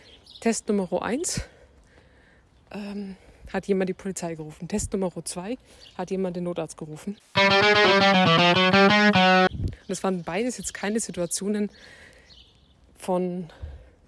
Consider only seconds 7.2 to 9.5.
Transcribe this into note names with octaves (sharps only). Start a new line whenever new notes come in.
G3
G3
G#3
G#3
F#3
G3
G3
F#3
E3
F3
F#3
G3
G#3
F#3